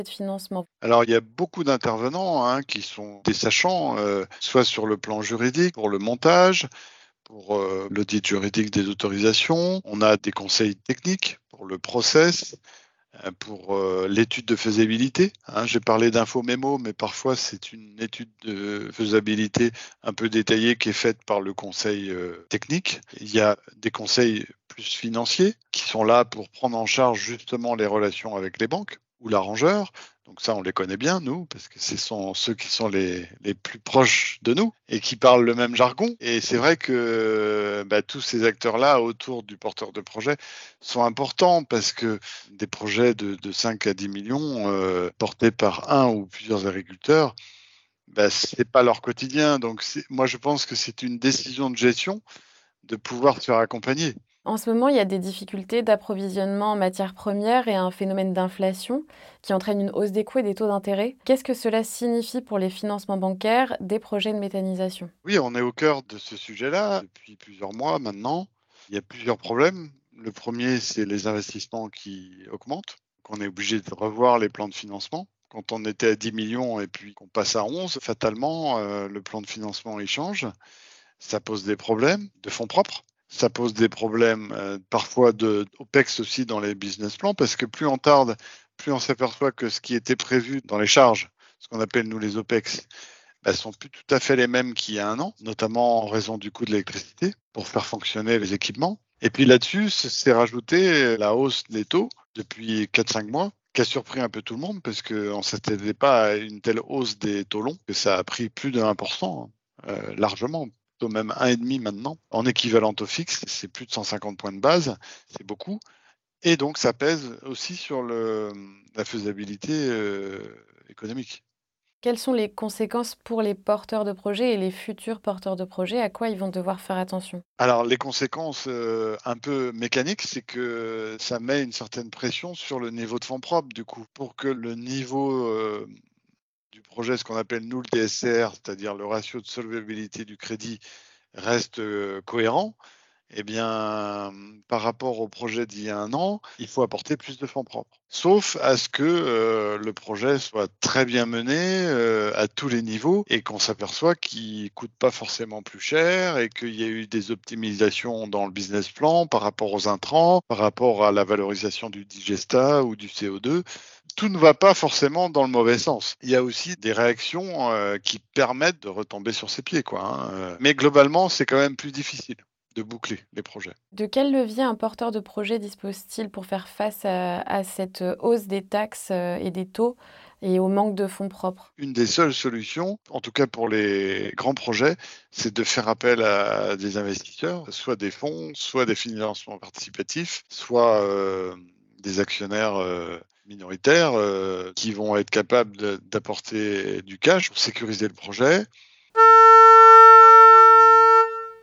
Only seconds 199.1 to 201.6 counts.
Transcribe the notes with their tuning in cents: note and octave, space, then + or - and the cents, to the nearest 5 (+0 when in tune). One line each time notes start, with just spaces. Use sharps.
A4 +40